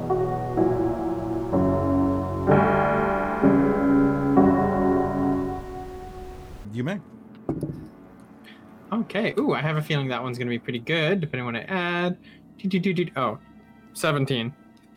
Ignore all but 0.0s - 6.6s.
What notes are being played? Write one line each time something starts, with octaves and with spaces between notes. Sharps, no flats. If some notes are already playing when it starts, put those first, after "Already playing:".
Already playing: E2 B2 F#3
F#4
A#1 A#2 F#3 E4
F#1 F#2 C#3 F#3
D2 D3 G3
C#2 C#3 G3
G1 F#2 C#3 G3 F#4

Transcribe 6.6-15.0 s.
You may. Okay. Ooh, I have a feeling that one's gonna be pretty good, depending on what I add. Oh, 17.